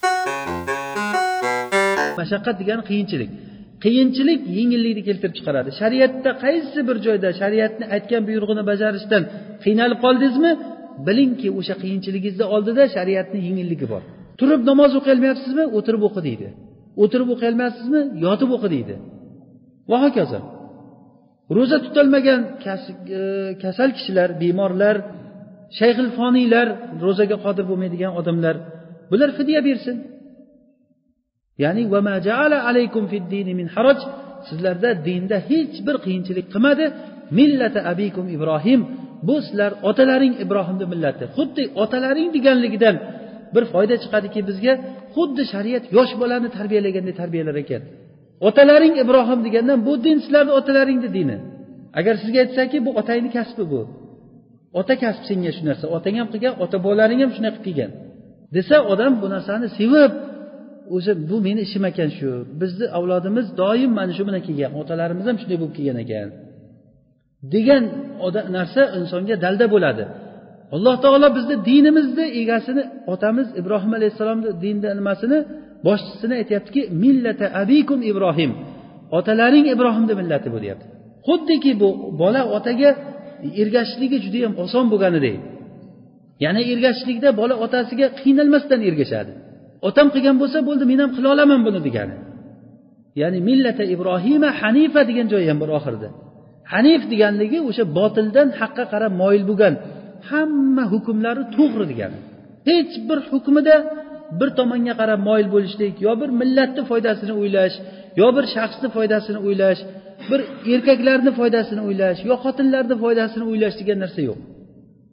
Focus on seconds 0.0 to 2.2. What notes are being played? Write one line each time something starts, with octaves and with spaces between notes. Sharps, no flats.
F#4
C#3
F2
C#3
G#3
F#4
B2
G3
D2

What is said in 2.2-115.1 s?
Mashaqqat degani qiyinchilik. Qiyinchilik yengillikni keltirib chiqaradi. Shariatda qaysi bir joyda shariatni aytgan buyrug'ini bajarishdan qiynalib qoldingizmi? Bilingki o'sha qiyinchiligingizni oldida shariatni yengilligi bor. Turib namoz o'qiyolmayapsizmi o'tirib o'qi deydi. O'tirib o'qiyolmayapsizmi yotib o'qi deydi. Va hokazo. Ro'za tutolmagan e, kasal kishilar bemorlar shayxil foniylar ro'zaga qodir bo'lmaydigan odamlar bular fidya bersin. Ya'ni alaykum min haraj. Sizlarda dinda hech bir qiyinchilik qilmadi. Millata abikum ibrohim. Bu sizlar otalaring ibrohimni millati xuddi otalaring deganligidan bir foyda chiqadiki bizga xuddi shariat yosh bolani tarbiyalagandek tarbiyalar ekan. Otalaring ibrohim degandan bu din sizlarni otalaringni dini. Agar sizga aytsaki bu otangni kasbi bu. Ota kasb senga shu narsa otang ham qilgan ota bobolaring ham shunaqa qilib kelgan desa odam bu narsani sevib o'zi bu meni ishim ekan shu bizni avlodimiz doim mana shu bilan kelgan otalarimiz ham shunday bo'lib kelgan ekan. Degan narsa insonga dalda bo'ladi. Alloh taolo bizni dinimizni egasini otamiz ibrohim alayhissalomni dinni nimasini boshchisini aytyaptiki millata abikum ibrohim. Otalaring ibrohimni millati bu deyapti. Xuddiki bu bola otaga ergashishligi judayam oson bo'lganidek ya'ni ergashishlikda bola otasiga qiynalmasdan ergashadi. Otam qilgan bo'lsa bo'ldi men ham qila olaman buni degani. Ya'ni millata ibrohima hanifa degan joyi ham bor oxirida. Hanif deganligi o'sha botildan haqqa qarab moyil bo'lgan hamma hukmlari to'g'ri degani hech bir hukmida bir tomonga qarab moyil bo'lishlik yo bir millatni foydasini o'ylash yo bir shaxsni foydasini o'ylash bir erkaklarni foydasini o'ylash yo xotinlarni foydasini o'ylash degan narsa yo'q.